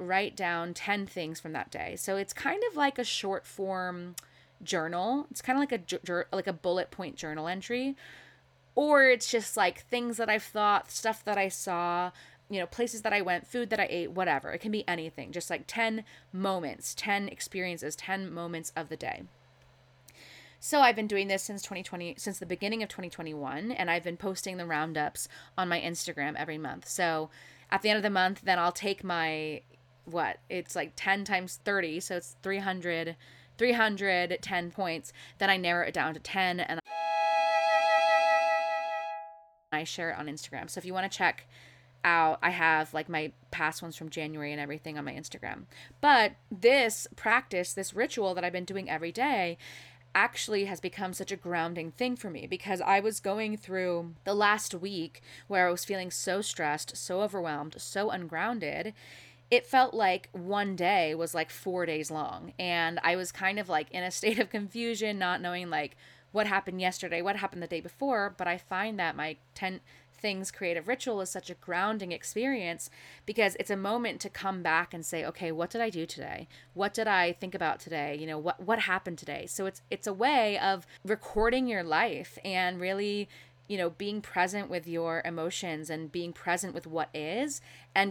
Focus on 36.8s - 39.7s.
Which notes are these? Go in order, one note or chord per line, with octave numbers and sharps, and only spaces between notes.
E5 G#5